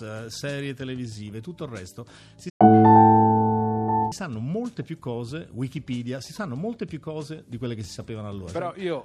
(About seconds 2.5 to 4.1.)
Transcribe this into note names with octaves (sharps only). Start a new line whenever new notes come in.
A2 A3 F#5
A5
G5
A5